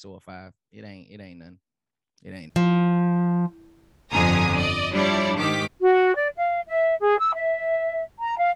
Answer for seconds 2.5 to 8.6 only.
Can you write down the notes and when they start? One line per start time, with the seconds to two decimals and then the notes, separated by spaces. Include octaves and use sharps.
2.56 F3
4.12 G1 F2 D3 G#5 A#5 D#6
4.56 D5 D#5
4.91 F3 G3 D4 E4 C#5 D5
5.38 G#2 D#3 G4 D6 B6
5.81 F#4
6.15 D5
6.36 F5
6.67 E5
7.01 G#4
7.19 E6
7.33 E5
8.18 A#5
8.38 F5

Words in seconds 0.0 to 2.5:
or a five. It ain't it ain't none. It ain't